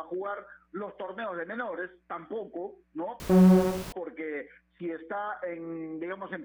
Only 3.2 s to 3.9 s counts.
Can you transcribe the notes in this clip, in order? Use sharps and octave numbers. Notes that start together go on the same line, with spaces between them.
F#3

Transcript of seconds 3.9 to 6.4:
Porque si está en, digamos, en